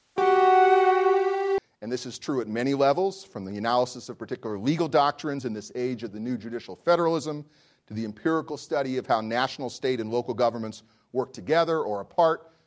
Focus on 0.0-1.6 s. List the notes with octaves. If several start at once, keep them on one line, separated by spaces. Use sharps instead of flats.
F#4 G4 F#5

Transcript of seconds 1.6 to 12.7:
And this is true at many levels, from the analysis of particular legal doctrines in this age of the new judicial federalism to the empirical study of how national, state, and local governments work together or apart